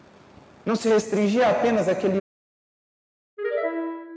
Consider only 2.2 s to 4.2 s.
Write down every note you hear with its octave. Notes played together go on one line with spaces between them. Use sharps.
G#4
A#4
D5
E5
E4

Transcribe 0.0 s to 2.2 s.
Não se restringia apenas àquele